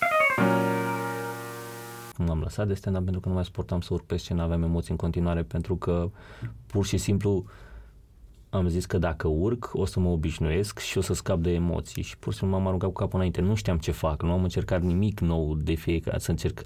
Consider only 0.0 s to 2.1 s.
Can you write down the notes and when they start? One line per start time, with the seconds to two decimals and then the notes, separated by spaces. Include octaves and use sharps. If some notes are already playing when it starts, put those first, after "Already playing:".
0.02 F5
0.11 D#5
0.20 C#5
0.30 C5
0.38 A#2 F#3 C#4 A#4